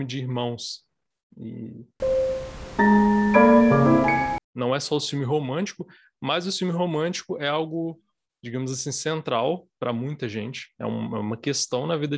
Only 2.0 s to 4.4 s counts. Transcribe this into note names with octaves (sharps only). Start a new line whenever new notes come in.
C5
G#3 A#5 A6 A#6
A#3 A4 D5 B5 G#6 D7
C#3 A#3 D6
C4 E4
G#5 C#7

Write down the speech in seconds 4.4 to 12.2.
não é só o ciúme romântico, mas o ciúme romântico é algo, digamos assim, central para muita gente. É, é uma questão na vida